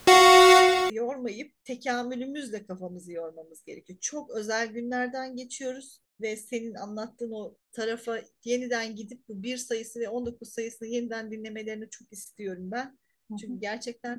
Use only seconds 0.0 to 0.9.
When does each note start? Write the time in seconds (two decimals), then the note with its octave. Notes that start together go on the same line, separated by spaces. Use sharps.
0.07 F#4 F5 F#5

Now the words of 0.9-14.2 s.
yormayıp tekamülümüzle kafamızı yormamız gerekiyor. Çok özel günlerden geçiyoruz ve senin anlattığın o tarafa yeniden gidip bu bir sayısı ve 19 sayısını yeniden dinlemelerini çok istiyorum ben. Çünkü gerçekten